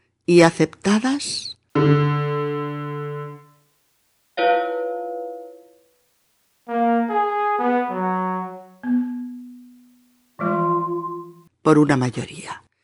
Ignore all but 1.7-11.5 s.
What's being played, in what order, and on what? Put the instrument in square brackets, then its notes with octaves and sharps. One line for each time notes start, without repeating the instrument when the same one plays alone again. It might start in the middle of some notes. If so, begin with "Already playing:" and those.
[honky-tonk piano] D3
[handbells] E4 F4 B4 C#5 F5
[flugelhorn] A#3
G#4
B3
F#3
[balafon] B3
[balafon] E3 F3 G#3 [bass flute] F4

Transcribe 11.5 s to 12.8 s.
por una mayoría.